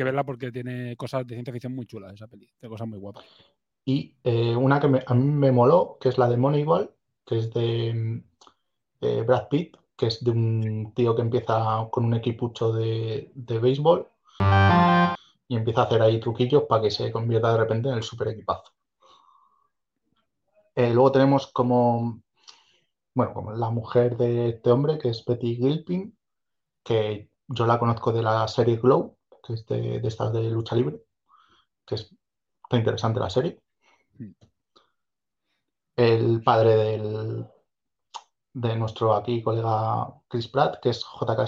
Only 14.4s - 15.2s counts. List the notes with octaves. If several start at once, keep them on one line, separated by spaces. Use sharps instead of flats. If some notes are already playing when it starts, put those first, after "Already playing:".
Already playing: G2
G5
F3 A5
G5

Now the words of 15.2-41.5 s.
y empieza a hacer ahí truquillos para que se convierta de repente en el super equipazo. Eh, luego tenemos como, bueno, como la mujer de este hombre, que es Betty Gilpin, que yo la conozco de la serie Glow, que es de, de estas de lucha libre, que es muy interesante la serie. El padre del, de nuestro aquí colega Chris Pratt, que es J.K.